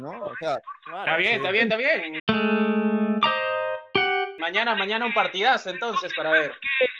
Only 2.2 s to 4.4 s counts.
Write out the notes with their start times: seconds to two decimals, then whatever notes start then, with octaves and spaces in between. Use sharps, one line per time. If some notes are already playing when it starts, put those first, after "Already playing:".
2.29 G#3 A3
3.23 C5 D#5 A#5 D6
3.95 G4 F#5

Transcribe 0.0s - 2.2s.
¿no? O sea, está bien, está bien, está bien.